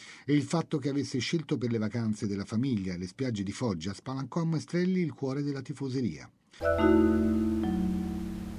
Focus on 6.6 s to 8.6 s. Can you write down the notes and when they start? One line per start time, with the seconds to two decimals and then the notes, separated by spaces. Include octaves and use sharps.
6.61 E2 B4 D5 E5 E6 F#6
6.78 A3 D#4 E4 F#4
7.63 F#3